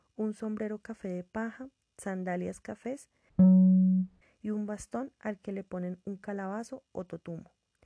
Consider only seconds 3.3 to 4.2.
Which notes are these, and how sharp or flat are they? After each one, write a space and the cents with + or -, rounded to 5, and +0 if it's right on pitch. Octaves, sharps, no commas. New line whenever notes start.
F#3 +10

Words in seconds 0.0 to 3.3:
un sombrero café de paja, sandalias cafés